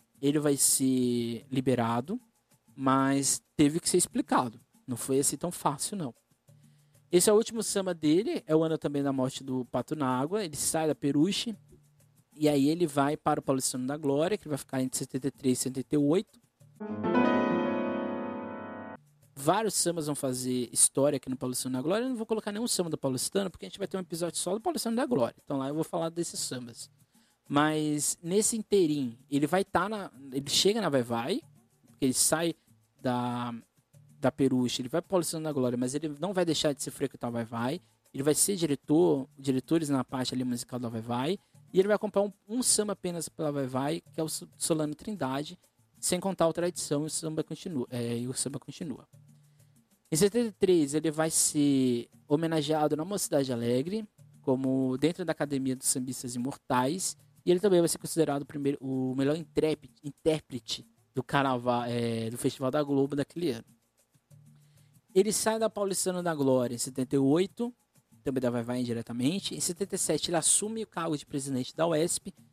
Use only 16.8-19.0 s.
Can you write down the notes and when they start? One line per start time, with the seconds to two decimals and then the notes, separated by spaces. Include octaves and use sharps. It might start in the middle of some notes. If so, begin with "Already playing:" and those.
Already playing: G#3 A3
16.89 G#2
17.04 F3 A3 A4
17.14 B3 B4
17.19 C#4
17.24 D#4 D#5
17.35 G#3
17.50 F3
17.65 C#4